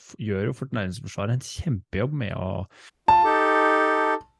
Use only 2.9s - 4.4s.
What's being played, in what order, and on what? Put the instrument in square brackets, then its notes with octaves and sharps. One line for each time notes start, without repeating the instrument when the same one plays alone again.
[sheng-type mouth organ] F4 [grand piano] A5
[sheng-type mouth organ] D#4 G4 A4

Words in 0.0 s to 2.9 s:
gjør jo Fortnæringsforsvaret en kjempejobb med å,